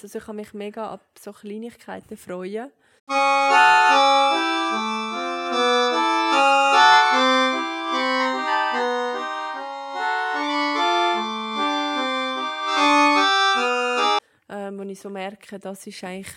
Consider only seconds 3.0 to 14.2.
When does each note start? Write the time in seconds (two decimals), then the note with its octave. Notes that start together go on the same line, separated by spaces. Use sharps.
3.10 C#4 C#6 D#6
3.49 F#4 A4 D#6 F6
3.84 F6
3.90 C#4 D6 E6
4.30 E4 G4
4.71 A3
5.11 C4 F4
5.51 B3 D6 E6
5.91 E4 A4 D6 E6
6.32 C#4 D#6 F6
6.72 F#4 A4 D6 E6
6.92 C6
7.01 C#6
7.12 C4 C6 D6
7.52 E4 G4
7.92 C4 B5 C#6
8.19 A#5 C6
8.33 D#4 G4
8.47 A5 B5
8.73 B3 A#5 C6
9.13 D#4 G4
9.54 C#4
9.94 F#4 A4
10.34 D4 C#6
10.42 D6
10.49 B5 C#6
10.75 F4 A4 C6 D6
11.15 A3
11.55 D4 G4
11.95 C4
12.36 D#4 G4
12.67 E6
12.76 D4 C#6 D#6
13.11 D#6
13.16 G4 D6 E6
13.56 B3 D#6 F6
13.97 D#4 G#4 D6 E6